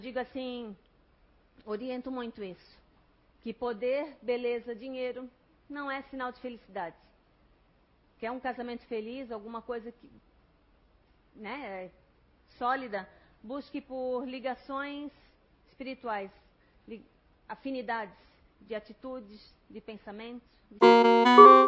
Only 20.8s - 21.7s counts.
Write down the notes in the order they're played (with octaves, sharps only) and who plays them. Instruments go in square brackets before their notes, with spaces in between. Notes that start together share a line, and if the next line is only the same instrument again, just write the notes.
[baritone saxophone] A#3 [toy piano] F#4
[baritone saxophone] A#3
B3
[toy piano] G#4
[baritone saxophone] C4 [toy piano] G4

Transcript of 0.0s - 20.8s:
digo assim, oriento muito isso. Que poder, beleza, dinheiro não é sinal de felicidade. Quer um casamento feliz, alguma coisa que, né, sólida, busque por ligações espirituais, afinidades de atitudes, de pensamentos, de